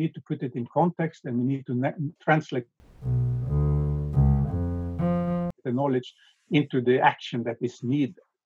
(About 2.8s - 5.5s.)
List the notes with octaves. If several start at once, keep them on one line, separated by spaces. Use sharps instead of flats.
B1
D2
C#2
F2
F3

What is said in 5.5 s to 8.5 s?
the knowledge into the action that is needed